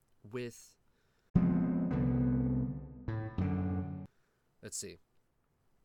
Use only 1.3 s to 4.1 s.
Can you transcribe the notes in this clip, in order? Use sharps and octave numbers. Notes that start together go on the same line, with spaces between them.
F3 G#3 B3 C4
C2 D3 B3
A2
F#2 D3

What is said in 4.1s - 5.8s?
let's see.